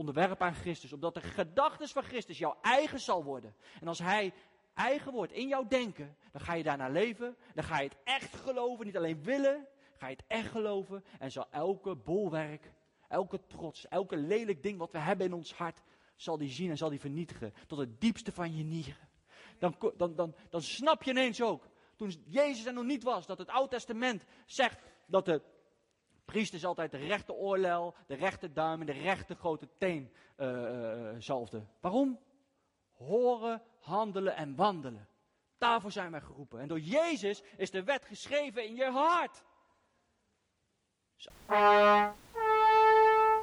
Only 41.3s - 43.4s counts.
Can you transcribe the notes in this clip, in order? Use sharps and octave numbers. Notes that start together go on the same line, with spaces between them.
G#3
A4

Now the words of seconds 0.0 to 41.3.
onderwerpen aan Christus. Omdat de gedachten van Christus jouw eigen zal worden. En als hij eigen wordt in jouw denken, dan ga je daarna leven. Dan ga je het echt geloven, niet alleen willen. Ga je het echt geloven en zal elke bolwerk, elke trots, elke lelijk ding wat we hebben in ons hart, zal die zien en zal die vernietigen. Tot het diepste van je nieren. Dan, dan, dan, dan snap je ineens ook, toen Jezus er nog niet was, dat het Oude Testament zegt dat de priesters altijd de rechte oorlel, de rechte duim en de rechte grote teen uh. Waarom? Horen, handelen en wandelen. Daarvoor zijn wij geroepen. En door Jezus is de wet geschreven in je hart. Dus